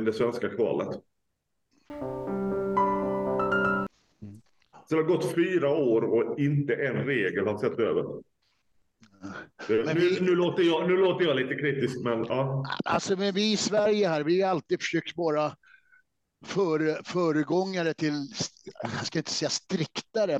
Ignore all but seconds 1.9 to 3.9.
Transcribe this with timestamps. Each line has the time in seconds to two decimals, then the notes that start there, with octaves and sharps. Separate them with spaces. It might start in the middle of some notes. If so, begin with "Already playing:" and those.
Already playing: D4
2.01 C3
2.27 G3
2.52 G3
2.77 D4 B5
3.02 C3
3.27 C3
3.39 E6
3.51 G3 F6
3.65 E6